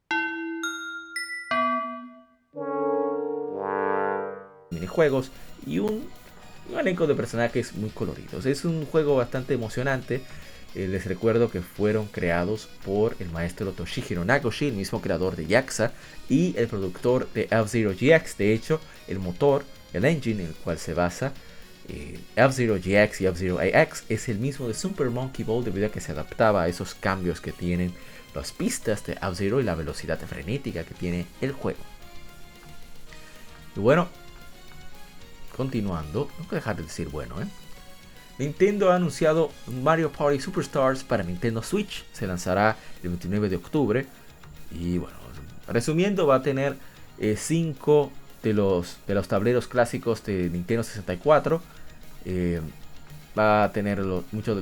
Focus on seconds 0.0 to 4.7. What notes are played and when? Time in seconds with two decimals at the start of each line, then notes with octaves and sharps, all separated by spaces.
0.11 E4
0.63 F6
1.16 B6
1.51 B3
2.56 D3 C#4 A#4
3.50 G2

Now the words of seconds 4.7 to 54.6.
minijuegos y un, elenco de personajes muy coloridos. Es un juego bastante emocionante. Eh, les recuerdo que fueron creados por el maestro Toshihiro Nagoshi, el mismo creador de Yaxa y el productor de F-Zero GX. De hecho, el motor, el engine en el cual se basa eh, F-Zero GX y F-Zero AX es el mismo de Super Monkey Ball debido a que se adaptaba a esos cambios que tienen las pistas de F-Zero y la velocidad frenética que tiene el juego. Bueno, continuando, no dejar de decir bueno, ¿eh? Nintendo ha anunciado Mario Party Superstars para Nintendo Switch. Se lanzará el 29 de octubre. Y bueno, resumiendo, va a tener 5 eh, de, los, de los tableros clásicos de Nintendo 64. Eh, va a tener muchos de